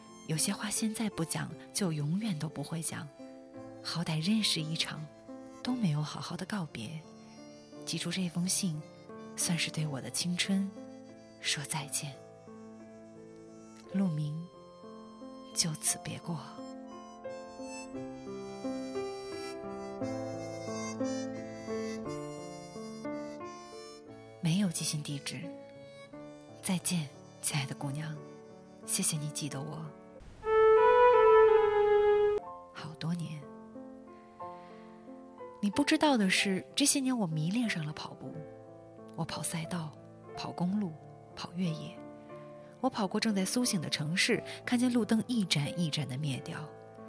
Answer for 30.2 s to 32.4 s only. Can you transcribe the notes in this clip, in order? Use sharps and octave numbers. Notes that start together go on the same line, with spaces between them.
A4
B4
A4
G#4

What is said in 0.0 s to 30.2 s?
有些话现在不讲就永远都不会讲。好歹认识一场，都没有好好的告别。寄出这封信，算是对我的青春说再见。路明，就此别过。没有寄信地址。再见，亲爱的姑娘，谢谢你记得我